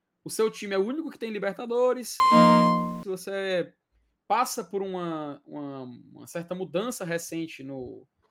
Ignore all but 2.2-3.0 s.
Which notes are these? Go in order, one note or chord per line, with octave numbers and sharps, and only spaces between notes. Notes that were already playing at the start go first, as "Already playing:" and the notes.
Already playing: C6
F3 A#3 D#4